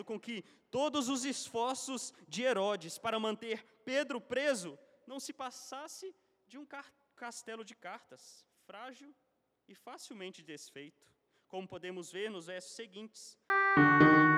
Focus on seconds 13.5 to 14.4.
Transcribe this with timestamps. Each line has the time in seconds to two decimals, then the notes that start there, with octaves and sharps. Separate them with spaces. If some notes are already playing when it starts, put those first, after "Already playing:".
Already playing: G4
13.77 D3 F#4
14.00 D#3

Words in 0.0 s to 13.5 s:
com que todos os esforços de Herodes para manter Pedro preso não se passasse de um castelo de cartas, frágil e facilmente desfeito, como podemos ver nos versos seguintes.